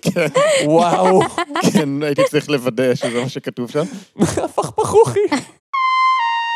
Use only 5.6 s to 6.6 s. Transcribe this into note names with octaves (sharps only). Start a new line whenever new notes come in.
C6
A#5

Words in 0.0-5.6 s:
כן, וואו, כן, הייתי צריך לוודא שזה מה שכתוב שם. הפכפכוכי.